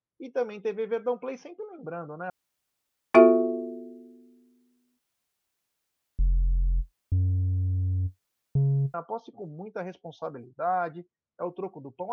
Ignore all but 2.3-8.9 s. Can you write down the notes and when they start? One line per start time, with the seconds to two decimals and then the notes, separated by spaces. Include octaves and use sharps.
3.14 B3 F4 F#4 A4 E5
6.19 F1
7.12 F#2
8.55 C#3